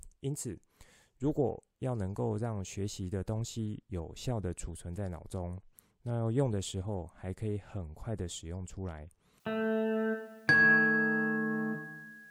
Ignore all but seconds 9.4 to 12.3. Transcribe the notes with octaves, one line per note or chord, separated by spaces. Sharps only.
A3
D#3 A3 G#6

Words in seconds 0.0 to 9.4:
因此，如果要能够让学习的东西有效的储存在脑中，那要用的时候还可以很快的使用出来，